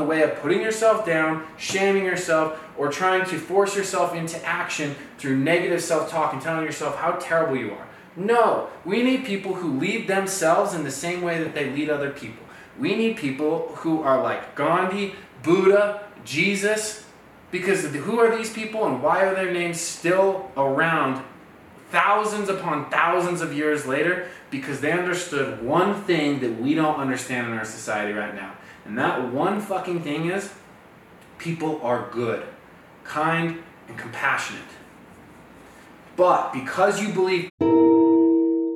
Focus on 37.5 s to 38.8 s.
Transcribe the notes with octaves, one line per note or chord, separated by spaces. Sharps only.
E4 A#4